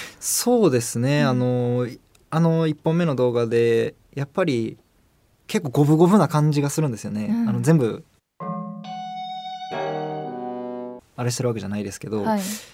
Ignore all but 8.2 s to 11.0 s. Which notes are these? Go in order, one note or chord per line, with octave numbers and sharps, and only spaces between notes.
E3 F3 G#3
F#5
D#3 G3 A#3 C#4 G4 C#5 E5
B2